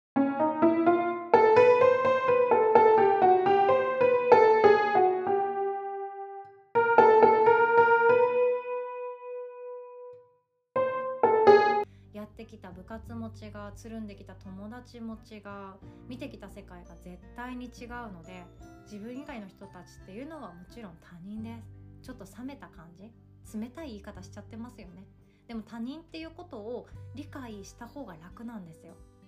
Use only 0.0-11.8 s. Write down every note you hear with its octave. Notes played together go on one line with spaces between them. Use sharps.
C#4
D#4
E4
F4
A4
B4
C5
C5
B4
A4
A4
G4
F#4
G4
C5
B4
A4
G#4
F#4
G4
A#4
A4
A4
A#4
A#4
B4
C5
A4
G#4